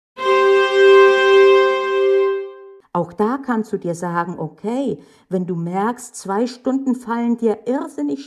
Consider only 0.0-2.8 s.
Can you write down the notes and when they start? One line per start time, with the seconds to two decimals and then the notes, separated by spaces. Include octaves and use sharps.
0.20 G4 C5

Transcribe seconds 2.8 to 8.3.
Auch da kannst du dir sagen, okay, wenn du merkst, zwei Stunden fallen dir irrsinnig